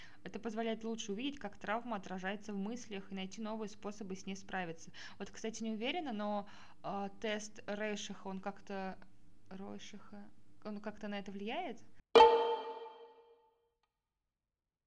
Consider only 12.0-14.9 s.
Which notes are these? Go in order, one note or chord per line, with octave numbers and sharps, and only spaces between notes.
A#4 D#5 A5